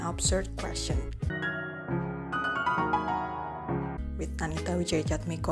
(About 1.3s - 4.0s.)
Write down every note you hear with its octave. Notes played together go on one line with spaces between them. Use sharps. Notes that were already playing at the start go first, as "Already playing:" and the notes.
Already playing: F#2 D#3 F#3 F#6 A#6
F6 G#6
C#2 C#3 F3
D#6 F#6
D#6 F#6
C#6 F6
B5 D#6
D#2 D#3 F#3 A#5 C#6
G#5 B5
F#5 A#5
C#2 C#3 F3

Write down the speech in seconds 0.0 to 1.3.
absurd question